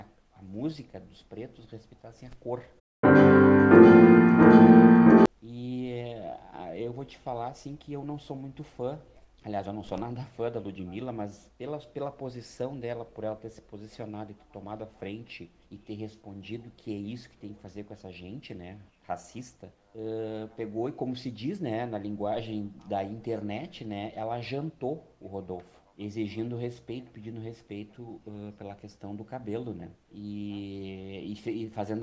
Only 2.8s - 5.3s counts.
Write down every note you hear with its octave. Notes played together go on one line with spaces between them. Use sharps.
G2 D3 G3 C4
A2 F3 A#3 F4
A2 F3 A#3 D#4
F3 A3 D#4 G4